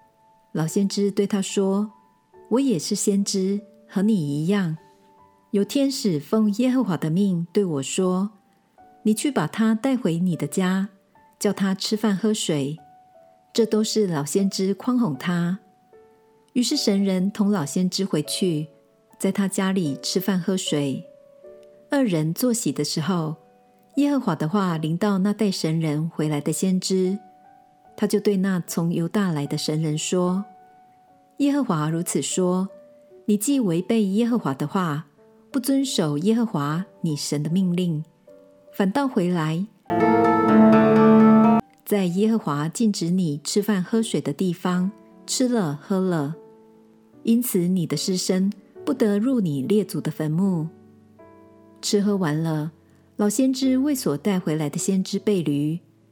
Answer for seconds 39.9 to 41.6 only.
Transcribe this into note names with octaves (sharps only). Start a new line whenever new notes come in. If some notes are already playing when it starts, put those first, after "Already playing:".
Already playing: A2 F3
A#3 A4
A4
D3 A3
D3
D4
A4
A#3